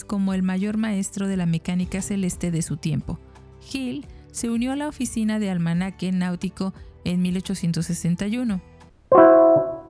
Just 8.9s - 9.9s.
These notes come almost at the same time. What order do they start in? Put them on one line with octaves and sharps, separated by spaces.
C5 F#4 E4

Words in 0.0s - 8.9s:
como el mayor maestro de la mecánica celeste de su tiempo. Hill se unió a la oficina de almanaque náutico en 1861.